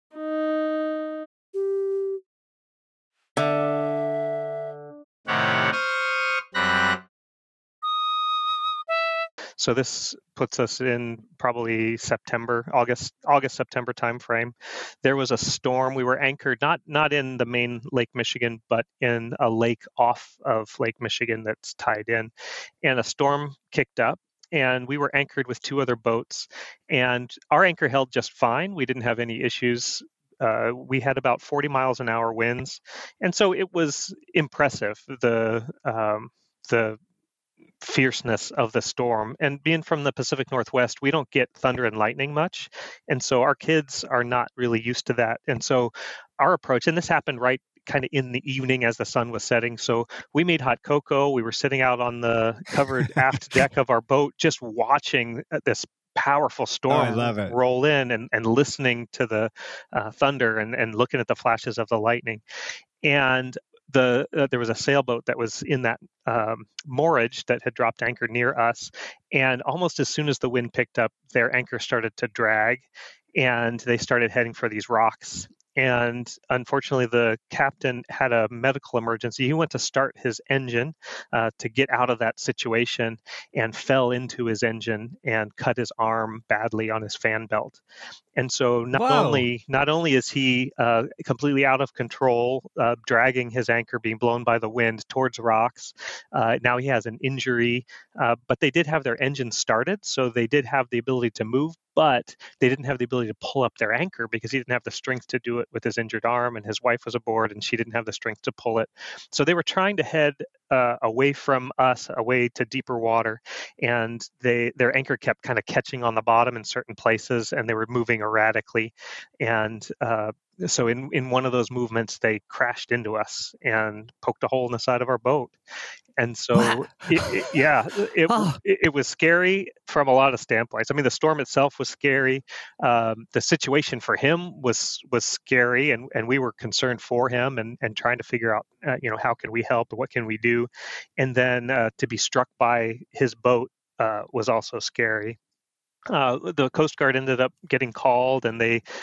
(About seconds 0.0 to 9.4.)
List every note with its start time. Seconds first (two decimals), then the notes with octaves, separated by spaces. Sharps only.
0.16 D#4
1.54 G4
3.37 D3 E5
5.27 A2 C3 D#3 G4 C#5 F#5
5.72 C5 C#6 D#6 F6
6.54 F#2 G3 C4 B5 F#6 A#6
7.83 D#6
8.88 E5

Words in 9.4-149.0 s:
So this puts us in probably September, August, August September timeframe. There was a storm. We were anchored not not in the main Lake Michigan, but in a lake off of Lake Michigan that's tied in, and a storm kicked up. And we were anchored with two other boats, and our anchor held just fine. We didn't have any issues uh, we had about 40 miles an hour winds, and so it was impressive. The um, the fierceness of the storm. And being from the Pacific Northwest, we don't get thunder and lightning much. And so our kids are not really used to that. And so our approach, and this happened right kind of in the evening as the sun was setting. So we made hot cocoa. We were sitting out on the covered aft deck of our boat, just watching this powerful storm oh, roll in and, and listening to the uh, thunder and, and looking at the flashes of the lightning. And the uh, there was a sailboat that was in that um, moorage that had dropped anchor near us, and almost as soon as the wind picked up, their anchor started to drag, and they started heading for these rocks. And unfortunately, the captain had a medical emergency. He went to start his engine uh, to get out of that situation and fell into his engine and cut his arm badly on his fan belt. And so, not Whoa. only not only is he uh, completely out of control, uh, dragging his anchor, being blown by the wind towards rocks, uh, now he has an injury. Uh, but they did have their engine started, so they did have the ability to move but they didn't have the ability to pull up their anchor because he didn't have the strength to do it with his injured arm, and his wife was aboard and she didn't have the strength to pull it. So they were trying to head uh, away from us, away to deeper water, and they their anchor kept kind of catching on the bottom in certain places, and they were moving erratically, and uh, so in, in one of those movements they crashed into us and poked a hole in the side of our boat. And so it, it, yeah it, oh. it, was scary from a lot of standpoints. I mean the storm itself was scary. Um, the situation for him was was scary and, and we were concerned for him and, and trying to figure out uh, you know how can we help what can we do. And then uh, to be struck by his boat uh, was also scary uh, the Coast Guard ended up getting called, and they